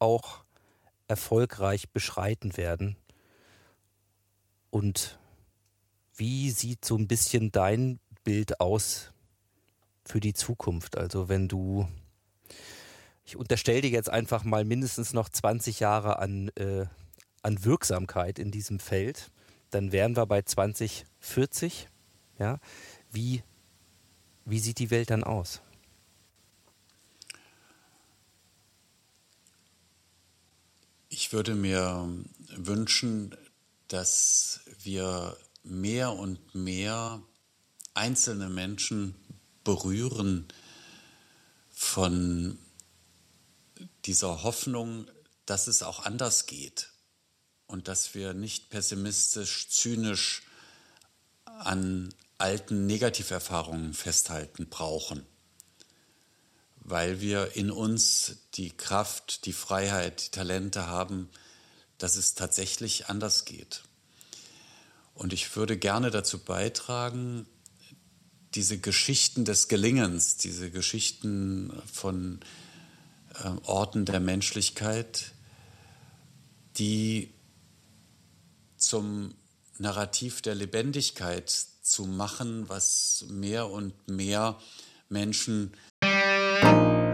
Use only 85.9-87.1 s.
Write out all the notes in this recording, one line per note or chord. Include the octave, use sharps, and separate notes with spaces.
G3
A#1 F3 D#4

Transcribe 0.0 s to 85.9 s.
auch erfolgreich beschreiten werden? Und wie sieht so ein bisschen dein Bild aus für die Zukunft? Also wenn du, ich unterstelle dir jetzt einfach mal mindestens noch 20 Jahre an, äh, an Wirksamkeit in diesem Feld, dann wären wir bei 2040. Ja, wie, wie sieht die Welt dann aus? Ich würde mir wünschen, dass wir mehr und mehr einzelne Menschen Berühren von dieser Hoffnung, dass es auch anders geht und dass wir nicht pessimistisch, zynisch an alten Negativerfahrungen festhalten brauchen, weil wir in uns die Kraft, die Freiheit, die Talente haben, dass es tatsächlich anders geht. Und ich würde gerne dazu beitragen, diese Geschichten des Gelingens, diese Geschichten von äh, Orten der Menschlichkeit, die zum Narrativ der Lebendigkeit zu machen, was mehr und mehr Menschen